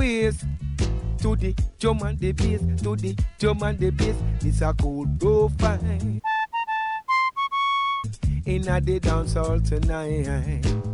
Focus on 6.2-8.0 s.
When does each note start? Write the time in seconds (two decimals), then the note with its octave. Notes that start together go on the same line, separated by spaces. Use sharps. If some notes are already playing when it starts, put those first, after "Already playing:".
6.24 A5
6.53 A#5
6.67 A5
7.09 C6
7.36 C#6
7.52 C#6